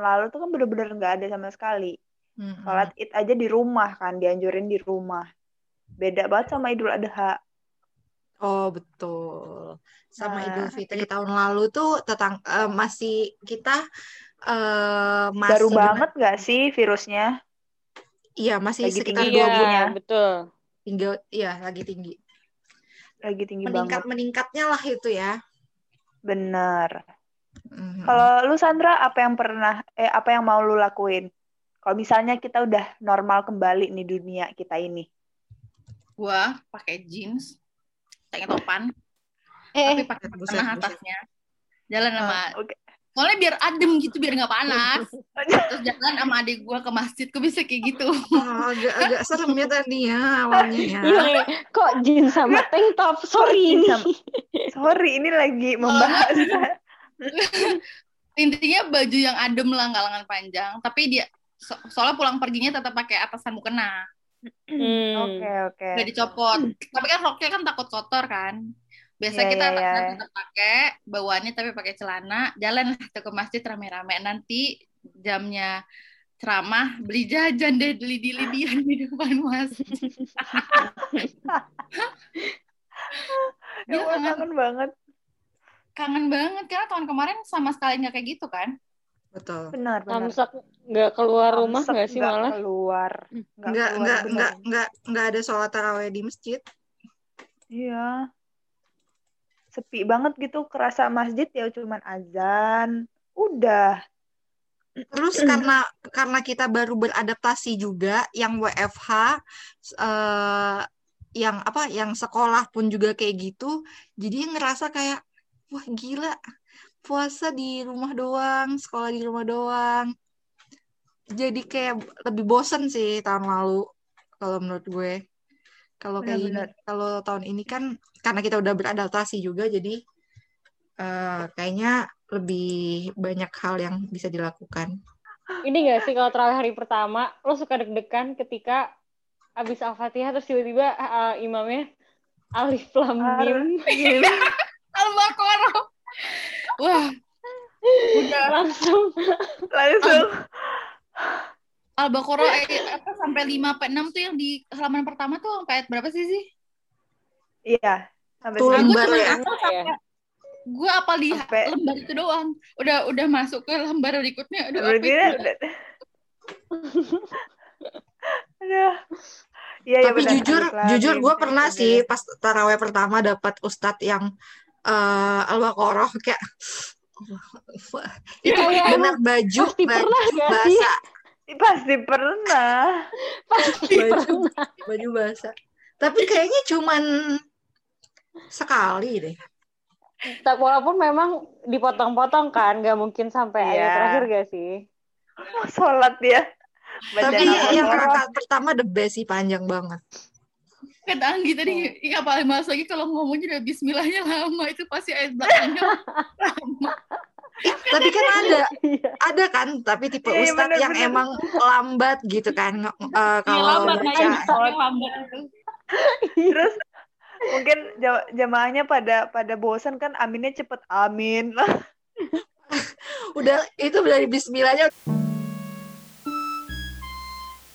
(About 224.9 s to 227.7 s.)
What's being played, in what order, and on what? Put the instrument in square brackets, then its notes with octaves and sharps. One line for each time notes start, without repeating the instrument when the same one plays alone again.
[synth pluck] D#3 G3 A3 [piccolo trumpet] C#5
[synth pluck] D4 [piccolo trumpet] E6
[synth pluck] B1 [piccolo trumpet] G#6
[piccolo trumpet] C6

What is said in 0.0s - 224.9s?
lalu tuh kan bener-bener nggak ada sama sekali. Mm-mm. Sholat id aja di rumah kan, dianjurin di rumah. Beda banget sama Idul Adha. Oh betul. Sama Nah, Idul Fitri tahun lalu tuh tetang eh, masih kita eh masih Baru banget nggak sih virusnya? Iya masih Lagi sekitar tinggi dua ya. bulan. Iya, betul. Tinggi, iya lagi tinggi. Lagi tinggi Meningkat banget. meningkatnya lah itu ya. Bener. Mhm. Kalau lu Sandra, apa yang pernah, eh apa yang mau lu lakuin? Kalau misalnya kita udah normal kembali nih dunia kita ini. Gua pakai jeans, pakai topan, Eh, tapi pakai tanah buset. atasnya. Jalan sama, Oke. Soalnya biar adem gitu, biar nggak panas. Terus jalan sama adik gua ke masjid, kok bisa kayak gitu? Oh, agak agak serem ya tadi ya awalnya ya. iya, kok jeans sama tank top? Sorry. Sorry, ini lagi membahas. intinya baju yang adem lah nggak lengan panjang tapi dia so- soalnya pulang perginya tetap pakai atasan mukena Hmm. Oke, oke. nggak dicopot tapi kan roknya kan takut kotor kan biasa Iya, kita iya. atasan tetap pakai bawaannya tapi pakai celana jalan lah tuh ke masjid rame-rame nanti jamnya ceramah beli jajan deh lidi-lidian di depan masjid Ya kangen, kangen banget. kangen banget karena tahun kemarin sama sekali nggak kayak gitu kan Betul. Benar, benar. Samsak nggak keluar rumah nggak sih nggak malah? keluar. Nggak Enggak keluar, enggak benar. enggak enggak enggak ada sholat taraweh di masjid. Iya. Sepi banget gitu, kerasa masjid ya cuman azan. Udah. Terus karena karena kita baru beradaptasi juga yang WFH eh yang apa yang sekolah pun juga kayak gitu, jadi ngerasa kayak wah gila puasa di rumah doang, sekolah di rumah doang. Jadi kayak lebih bosen sih tahun lalu kalau menurut gue. Kalau kayak gini, kalau tahun ini kan karena kita udah beradaptasi juga jadi eh, kayaknya lebih banyak hal yang bisa dilakukan. Ini nggak sih kalau terawih hari pertama lo suka deg-degan ketika abis al-fatihah terus tiba-tiba uh, imamnya alif lam mim. Al-Baqarah. Wah. Udah. Langsung. Langsung. Al-Baqarah eh, apa sampai 5 sampai 6 tuh yang di halaman pertama tuh sampai ayat berapa sih sih? Iya. Sampai Tuh, sekarang. Gue lembar cuma ya? sampai gue apal di Sampai- lembar itu doang. Udah udah masuk ke lembar berikutnya. Aduh, apa itu? udah. Aduh. Iya, iya Tapi benar. jujur, jujur gue pernah lam sih pas taraweh pertama dapat ustadz yang eh Al-Baqarah kayak itu Kayak benar baju pasti baju pernah gak sih? Pasti pernah. Pasti baju pernah. baju basah tapi kayaknya cuman sekali deh Tak- Walaupun memang dipotong-potong kan, nggak mungkin sampai Iya. ayat terakhir gak sih? Mau sholat dia. tapi Baca yang rakaat pertama the best sih panjang banget Kata Anggi tadi, iya paling males lagi kalau ngomongnya udah bismillahnya lama, itu pasti ayat belakangnya lama. Tapi kan ada Iya. ada kan tapi tipe Iya, ustadz bener, yang bener. emang lambat gitu kan Iya, kalau lambat yang lambat itu. Terus mungkin ja- jamaahnya pada pada bosan kan aminnya cepet amin. udah itu dari Bismillahnya